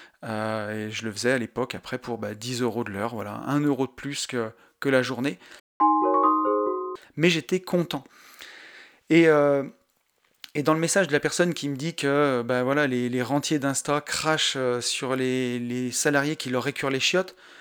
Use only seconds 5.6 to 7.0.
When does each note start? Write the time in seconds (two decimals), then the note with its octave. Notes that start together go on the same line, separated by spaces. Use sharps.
5.80 D#4 G#5 C6
6.02 F#4 A#4 C#5
6.14 C#6
6.23 D#4 C6 D#6
6.45 G#4 C5
6.66 F#4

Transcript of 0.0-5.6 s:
Euh, et je le faisais à l'époque après pour 10 bah, euros de l'heure, voilà, 1 euro de plus que, que la journée,